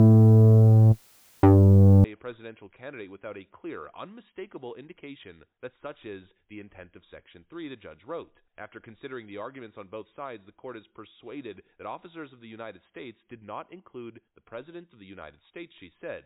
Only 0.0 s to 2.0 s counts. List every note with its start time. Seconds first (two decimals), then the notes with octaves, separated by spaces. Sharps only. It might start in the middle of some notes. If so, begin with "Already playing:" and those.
Already playing: A2
1.43 G2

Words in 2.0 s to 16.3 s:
a presidential candidate without a clear, unmistakable indication that such is the intent of Section 3, the judge wrote. After considering the arguments on both sides, the court is persuaded that officers of the United States did not include the President of the United States, she said.